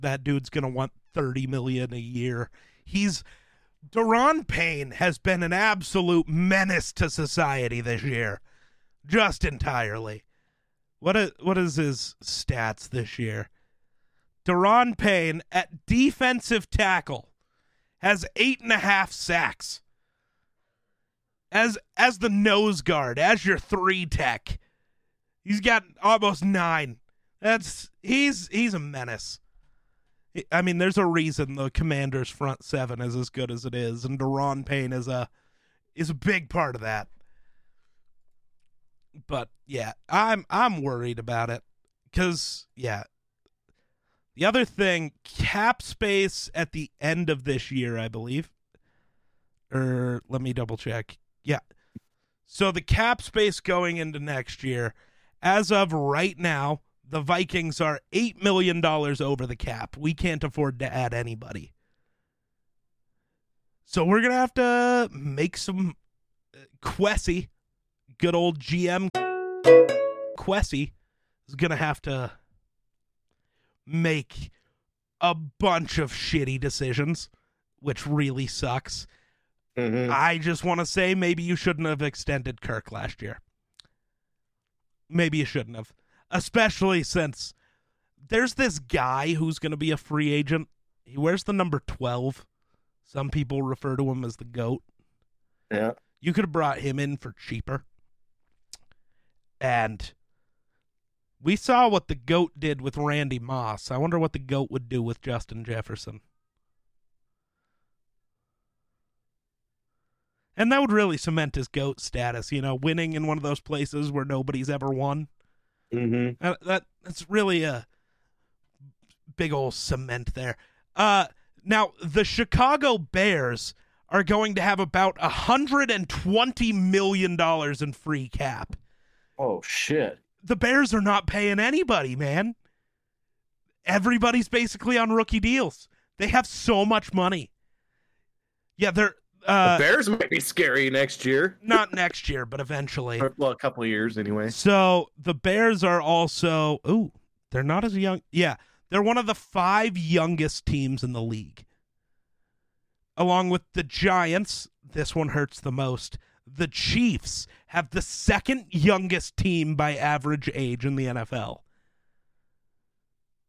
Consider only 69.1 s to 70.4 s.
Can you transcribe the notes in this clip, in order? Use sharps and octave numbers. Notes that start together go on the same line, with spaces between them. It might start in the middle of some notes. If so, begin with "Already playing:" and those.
F#4
C#3 E4 B4
C#5